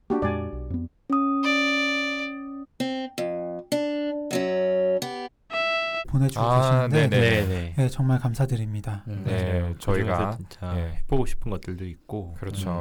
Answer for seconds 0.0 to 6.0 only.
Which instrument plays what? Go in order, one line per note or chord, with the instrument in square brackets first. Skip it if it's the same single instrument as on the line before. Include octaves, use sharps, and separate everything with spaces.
[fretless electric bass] A#3 [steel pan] D4 F#4 G4
[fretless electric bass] F2 A#2 G#3 [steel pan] D5 G#5
[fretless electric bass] B1
F2 B3
[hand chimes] C#4 D#6
[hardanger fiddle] D5
[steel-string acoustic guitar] C4
F2
D4
F#2 F#3 C#4
B3 G4
[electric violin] E5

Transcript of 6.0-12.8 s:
보내주고 아, 계시는데, 네네. 네, 정말 감사드립니다. 음. 네, 맞아요. 저희가 진짜 예. 해보고 싶은 것들도 있고 그렇죠.